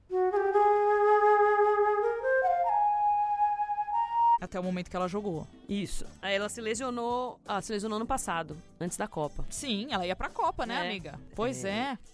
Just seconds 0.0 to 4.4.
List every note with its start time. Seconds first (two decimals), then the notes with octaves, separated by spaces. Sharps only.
0.11 F#4
0.32 G#4
0.37 G4
0.53 G#4
2.02 A#4
2.22 C5
2.43 F#5
2.47 F5
2.65 A#5
2.69 G#5
3.92 A#5